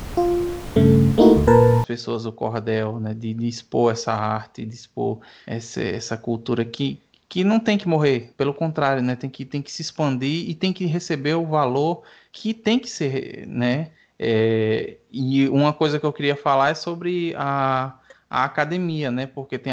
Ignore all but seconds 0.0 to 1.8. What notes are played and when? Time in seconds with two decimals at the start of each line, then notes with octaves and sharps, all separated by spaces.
0.17 F4
0.76 G2 C#3 A3
1.18 A3 A#3 D#4 E4 F#4
1.36 D2
1.47 A#2 A#4 B4 A5